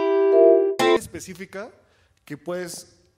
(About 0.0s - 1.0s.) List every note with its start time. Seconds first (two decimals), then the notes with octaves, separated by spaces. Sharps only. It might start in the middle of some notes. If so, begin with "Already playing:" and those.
Already playing: E4 G4
0.32 F4 A#4 E5
0.79 C4 E4 F4 A4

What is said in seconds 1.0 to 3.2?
específica que puedes